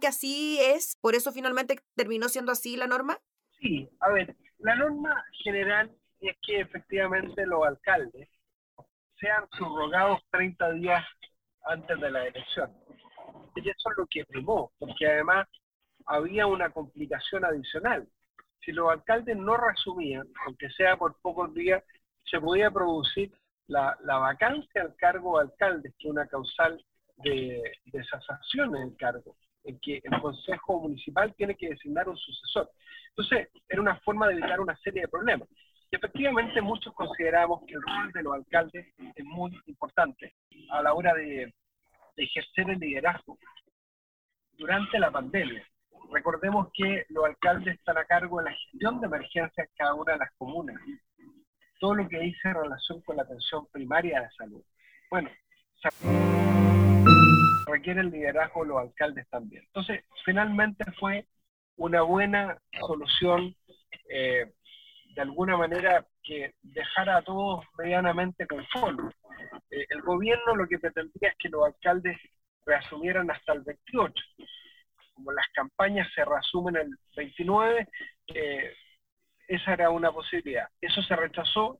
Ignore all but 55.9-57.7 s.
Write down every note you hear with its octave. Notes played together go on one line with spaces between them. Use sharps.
G2 F3
D#3 E3 A#3 E6